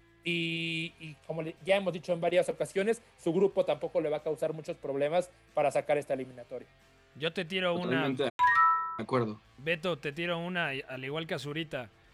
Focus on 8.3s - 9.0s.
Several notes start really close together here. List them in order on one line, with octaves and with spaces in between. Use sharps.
B5 G#6 A#6 D6 E6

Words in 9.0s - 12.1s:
de acuerdo. Beto, te tiro una, al igual que Azurita.